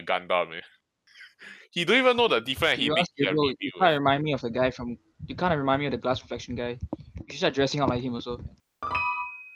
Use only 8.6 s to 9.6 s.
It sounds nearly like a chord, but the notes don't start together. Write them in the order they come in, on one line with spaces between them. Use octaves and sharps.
D6 D#6 B5 D#7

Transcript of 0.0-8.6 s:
Gundam. Eh. He don't even know the difference. and He You makes asked it a you kind of remind me of the guy from. You kind of remind me of the glass reflection guy. You should start dressing up like him also.